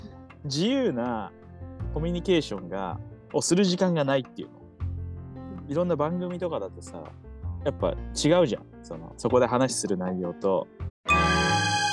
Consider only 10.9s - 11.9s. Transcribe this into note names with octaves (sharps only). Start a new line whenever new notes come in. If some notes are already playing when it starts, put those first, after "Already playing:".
D#2 D3 E3 F#3 G#5 D6 G6 D#7
G#2